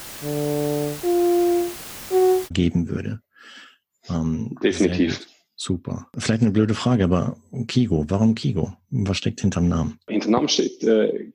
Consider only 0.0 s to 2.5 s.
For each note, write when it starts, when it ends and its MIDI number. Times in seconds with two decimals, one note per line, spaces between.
0.23 0.93 50
1.04 1.69 65
2.12 2.38 66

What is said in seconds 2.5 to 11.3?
geben würde. Ähm, Definitiv. Super. Vielleicht eine blöde Frage, aber Kigo, warum Kigo? Was steckt hinterm Namen? Hinterm Namen steht äh,